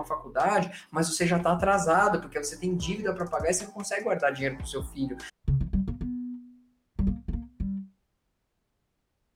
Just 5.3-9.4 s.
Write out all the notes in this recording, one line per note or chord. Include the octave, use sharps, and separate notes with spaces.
C#3
E3
G3
A#3
B3
G3
A#3
B3
A#3
G3